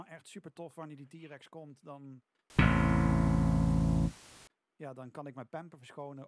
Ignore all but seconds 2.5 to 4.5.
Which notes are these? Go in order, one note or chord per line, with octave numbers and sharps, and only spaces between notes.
A1 E2 C3